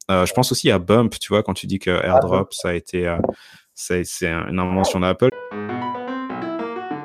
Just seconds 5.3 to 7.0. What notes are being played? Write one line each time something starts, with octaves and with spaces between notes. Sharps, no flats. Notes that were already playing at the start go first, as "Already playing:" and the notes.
B4
G#2
B2
B5
B3
C4
B1
E4
A#3
F#4
D3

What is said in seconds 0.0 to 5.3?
je pense aussi à Bump, tu vois, quand tu dis que AirDrop, ça a été c'est une invention d'Apple.